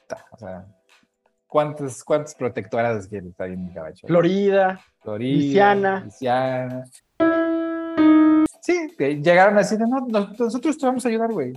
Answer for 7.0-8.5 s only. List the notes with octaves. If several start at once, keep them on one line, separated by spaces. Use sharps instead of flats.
E4
D#4